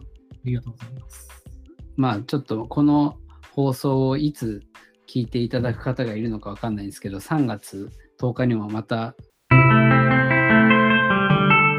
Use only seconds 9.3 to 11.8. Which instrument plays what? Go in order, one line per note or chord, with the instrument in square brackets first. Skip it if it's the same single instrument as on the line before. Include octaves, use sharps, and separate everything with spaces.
[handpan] C3 [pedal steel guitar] E4
[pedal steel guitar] A3
C4
C4
E4
A3
C5
C5
G3
[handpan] D3 [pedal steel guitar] G3
[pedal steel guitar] A4